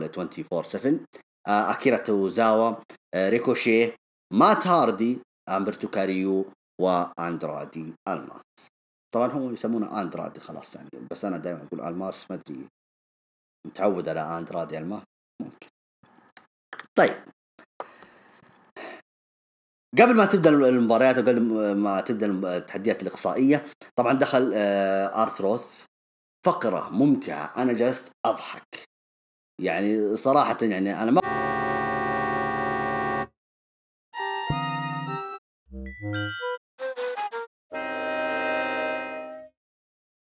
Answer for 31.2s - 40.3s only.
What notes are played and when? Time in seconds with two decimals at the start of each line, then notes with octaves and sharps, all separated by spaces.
31.21 D2 A2 C#3 F#4 G4
34.15 G4 A5 A#5
34.50 D3 E3 C4 F5 D#6
35.07 G4 E6
35.69 C2
35.86 B6
36.00 G#2
36.13 F6 G6 F#7
36.42 B4
36.80 C5
36.96 B4
37.17 G#5
37.32 A#4
37.72 C2 F#2 C4 D#4 C5 D#5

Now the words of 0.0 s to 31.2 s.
24/7 أكيرا توزاوا ريكوشي مات هاردي أمبرتو كاريو وأندرادي ألماس. طبعا هم يسمونه أندرادي خلاص يعني بس أنا دائما أقول ألماس ما أدري. متعود على أندرادي ألماس ممكن. طيب. قبل ما تبدأ المباريات وقبل ما تبدأ التحديات الإقصائية طبعا دخل آه، ارتروث فقرة ممتعة. أنا جلست أضحك. يعني صراحة يعني أنا ما